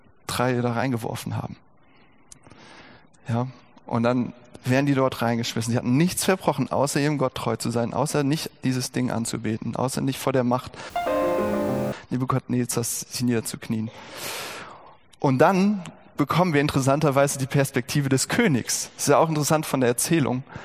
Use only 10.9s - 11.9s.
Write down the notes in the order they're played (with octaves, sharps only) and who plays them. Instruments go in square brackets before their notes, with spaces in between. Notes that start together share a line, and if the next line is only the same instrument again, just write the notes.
[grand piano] F5
[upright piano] D4 [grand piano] C5 D#5
[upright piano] F3
G#3
D4
C3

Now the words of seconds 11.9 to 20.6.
Nebuchadnezzars sich niederzuknien. Und dann bekommen wir interessanterweise die Perspektive des Königs. Das ist ja auch interessant von der Erzählung.